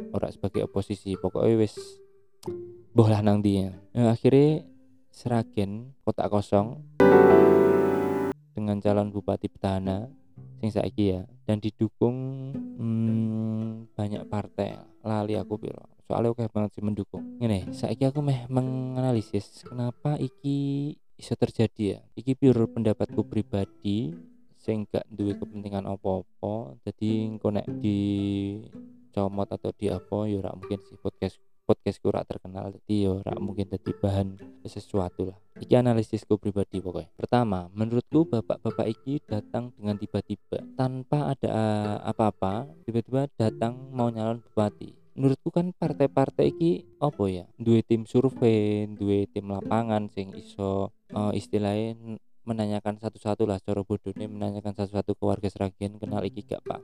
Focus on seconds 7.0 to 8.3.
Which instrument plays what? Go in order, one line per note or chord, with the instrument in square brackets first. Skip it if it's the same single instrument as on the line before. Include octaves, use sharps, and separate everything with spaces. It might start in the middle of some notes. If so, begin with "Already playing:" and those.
Already playing: [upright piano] F#2 D3 G3 B3 C#4 G4 B4
F#4 A4
E4 G4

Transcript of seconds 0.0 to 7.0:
ora sebagai oposisi. Pokoknya wes bohlah nang dia nah, akhirnya Seragen kota kosong